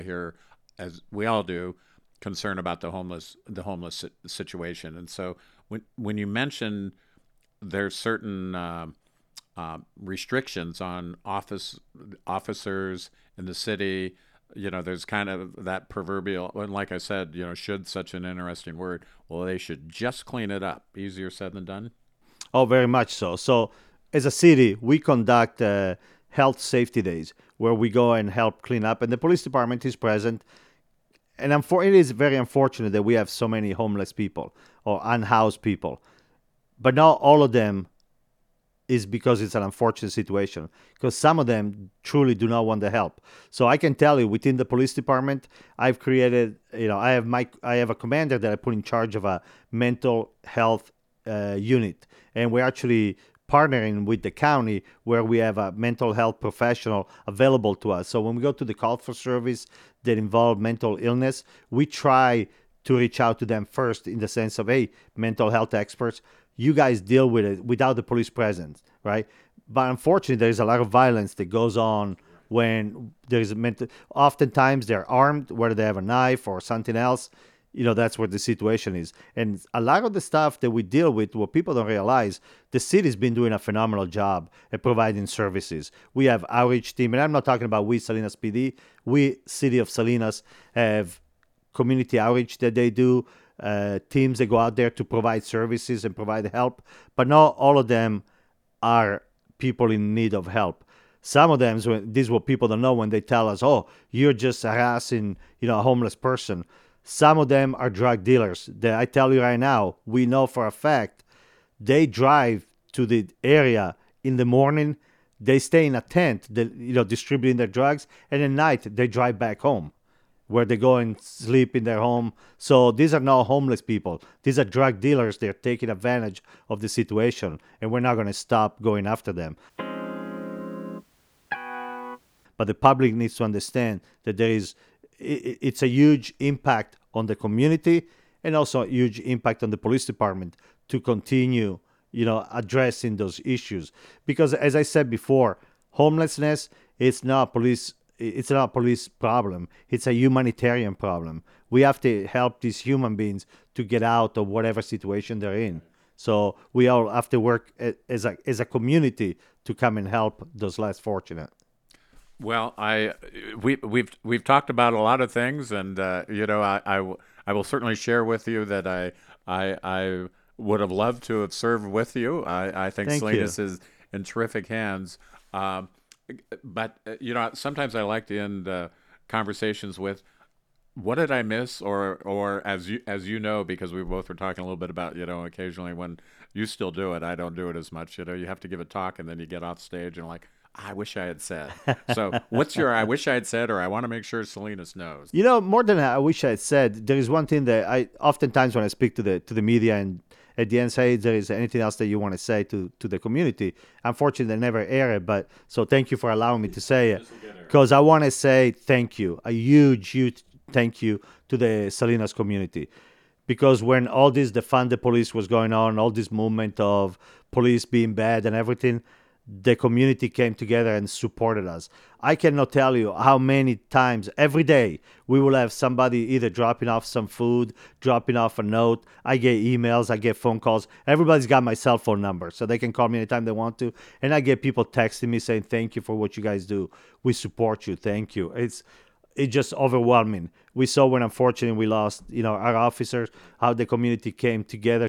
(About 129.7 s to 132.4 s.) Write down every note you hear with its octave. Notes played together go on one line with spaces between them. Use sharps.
F3 G#3 C4 C#4 D#4
B3 F#4 G5 G#5